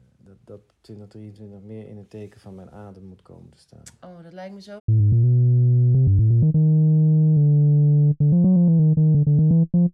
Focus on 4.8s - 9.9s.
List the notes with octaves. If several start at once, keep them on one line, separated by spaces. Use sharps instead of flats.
A2
G#2
A#2
B2
C3
G2
A2
A#2
D#3
D#3
D3
D3
F3
F#3
F3
E3
D#3
D#3
D3
D3
D#3
E3
F3